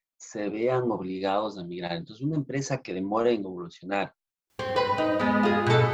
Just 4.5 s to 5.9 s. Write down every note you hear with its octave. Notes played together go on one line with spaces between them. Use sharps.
C4
B4
D#4
G#3 B3
F4 G#4
B2 A4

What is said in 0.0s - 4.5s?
se vean obligados a migrar. Entonces, una empresa que demora en evolucionar